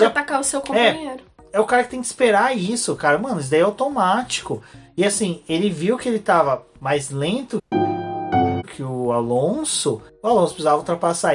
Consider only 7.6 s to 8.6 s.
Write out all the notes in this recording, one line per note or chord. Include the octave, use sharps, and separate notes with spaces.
G#1 G#2 F3 G5
G1 F2 C3 F#5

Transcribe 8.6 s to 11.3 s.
que o Alonso, o Alonso precisava ultrapassar